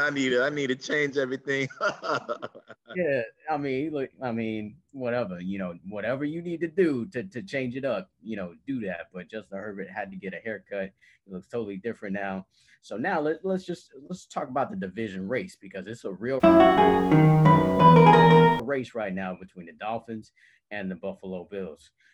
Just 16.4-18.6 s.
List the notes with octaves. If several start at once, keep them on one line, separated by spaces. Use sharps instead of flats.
F#2 E4
F#4
F#2 G#4
D#3
F#2 B4
E2 B4
A#4
G#4
E2 A#4
A#4